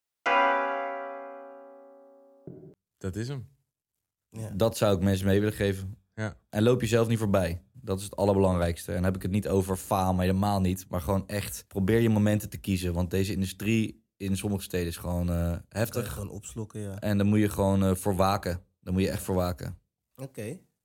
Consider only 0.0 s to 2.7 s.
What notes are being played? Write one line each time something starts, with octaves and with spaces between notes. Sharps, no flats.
B3 C#4 G4 B4 E5 F5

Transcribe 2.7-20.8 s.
dat is hem. ja. Dat zou ik mensen mee willen geven. Ja. En loop jezelf niet voorbij. Dat is het allerbelangrijkste. En dan heb ik het niet over faam, helemaal niet. Maar gewoon echt probeer je momenten te kiezen. Want deze industrie in sommige steden is gewoon eh, Kan je heftig. gewoon opslokken, ja. En dan moet je gewoon eh, voor waken. Dan moet je echt voor waken. Oké. Thanks,